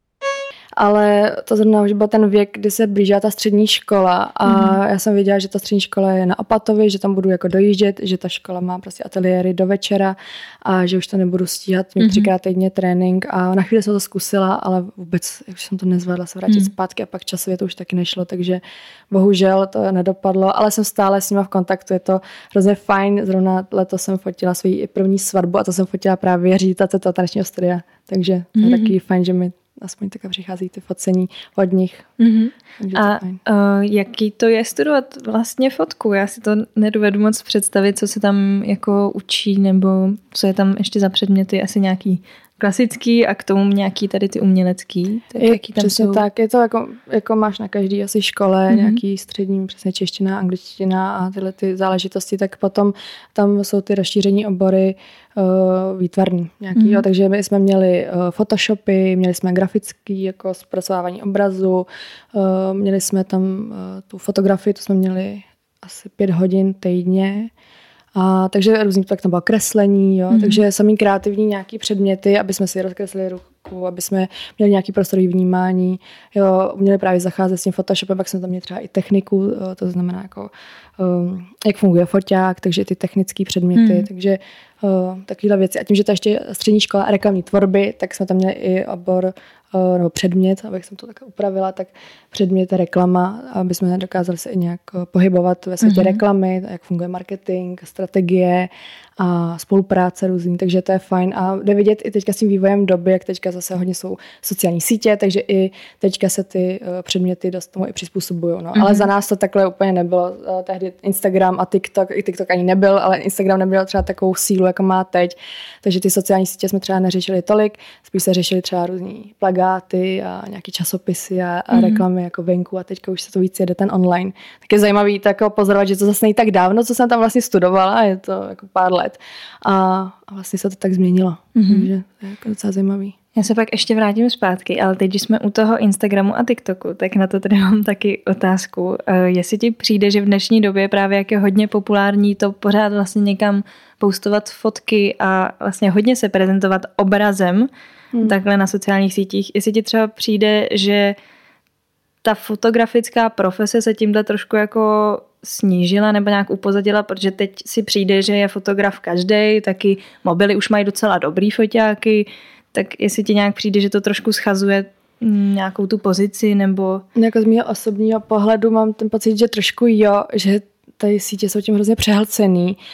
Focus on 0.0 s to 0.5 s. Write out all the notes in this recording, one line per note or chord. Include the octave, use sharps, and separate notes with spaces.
C#5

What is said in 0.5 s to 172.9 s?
ale to zrovna už byl ten věk, kdy se blížila ta střední škola a mm. já jsem věděla, že ta střední škola je na Opatovi, že tam budu jako dojíždět, že ta škola má prostě ateliéry do večera a že už to nebudu stíhat, mít mm. třikrát týdně trénink a na chvíli jsem to zkusila, ale vůbec už jsem to nezvládla se vrátit mm. zpátky a pak časově to už taky nešlo, takže bohužel to nedopadlo, ale jsem stále s nima v kontaktu, je to hrozně fajn, zrovna letos jsem fotila svou první svatbu a to jsem fotila právě řítace toho tanečního studia, takže to je mm. taky fajn, že mi aspoň tak přichází ty focení od nich. Mm-hmm. A to uh, jaký to je studovat vlastně fotku? Já si to nedovedu moc představit, co se tam jako učí, nebo co je tam ještě za předměty, asi nějaký klasický a k tomu nějaký tady ty umělecký. Tak je, jaký tam přesně jsou? tak, je to jako, jako máš na každý asi škole, mm-hmm. nějaký střední, přesně čeština, angličtina a tyhle ty záležitosti, tak potom tam jsou ty rozšíření obory uh, výtvarný nějaký, mm-hmm. jo, takže my jsme měli uh, photoshopy, měli jsme grafický jako zpracovávání obrazu, uh, měli jsme tam uh, tu fotografii, to jsme měli asi pět hodin týdně, a, takže různý, tak tam bylo kreslení, jo, mm. takže samý kreativní nějaký předměty, aby jsme si rozkreslili ruku, aby jsme měli nějaký prostorový vnímání, jo, měli právě zacházet s tím Photoshopem, pak jsme tam měli třeba i techniku, to znamená jako, um, jak funguje foťák, takže ty technické předměty, mm. takže uh, takovéhle věci. A tím, že to ještě střední škola reklamní tvorby, tak jsme tam měli i obor uh, nebo předmět, abych jsem to tak upravila, tak předmět reklama, aby jsme dokázali se i nějak pohybovat ve světě mm-hmm. reklamy, jak funguje marketing, strategie a spolupráce různý, takže to je fajn a jde vidět i teďka s tím vývojem doby, jak teďka zase hodně jsou sociální sítě, takže i teďka se ty uh, předměty dost tomu i přizpůsobují. No. Mm-hmm. Ale za nás to takhle úplně nebylo. Uh, tehdy Instagram a TikTok, i TikTok ani nebyl, ale Instagram neměl třeba takovou sílu, jako má teď, takže ty sociální sítě jsme třeba neřešili tolik, spíš se řešili třeba různý plagáty a nějaký časopisy a, a mm-hmm. reklamy jako venku a teďka už se to víc jede ten online. Tak je zajímavý tak pozorovat, že to zase není tak dávno, co jsem tam vlastně studovala, je to jako pár let let a, a vlastně se to tak změnilo. Mm-hmm. Takže to je jako docela zajímavý. Já se pak ještě vrátím zpátky, ale teď, když jsme u toho Instagramu a TikToku, tak na to tady mám taky otázku. Eh, jestli ti přijde, že v dnešní době právě jak je hodně populární to pořád vlastně někam postovat fotky a vlastně hodně se prezentovat obrazem, hmm. takhle na sociálních sítích. Jestli ti třeba přijde, že ta fotografická profese se tímhle trošku jako snížila nebo nějak upozadila, protože teď si přijde, že je fotograf každý, taky mobily už mají docela dobrý foťáky, tak jestli ti nějak přijde, že to trošku schazuje nějakou tu pozici nebo... Jako z mého osobního pohledu mám ten pocit, že trošku jo, že ty sítě jsou tím hrozně přehlcený